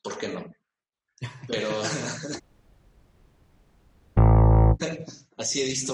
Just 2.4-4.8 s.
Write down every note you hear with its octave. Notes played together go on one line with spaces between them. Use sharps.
A1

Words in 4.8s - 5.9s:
así he visto